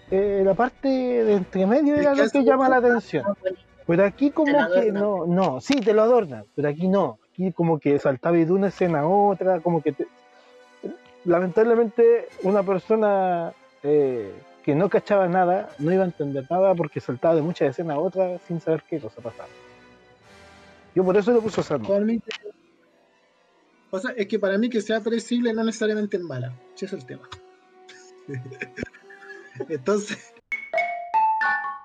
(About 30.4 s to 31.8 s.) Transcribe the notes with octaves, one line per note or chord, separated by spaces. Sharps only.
C#7
E5 F5 C#7
A5
G#5 C#6 F#6 A6
C#6